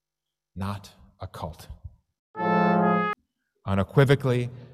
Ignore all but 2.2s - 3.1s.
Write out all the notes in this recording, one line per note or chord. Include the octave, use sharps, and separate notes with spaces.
A2 F3 G#3 A4
G#4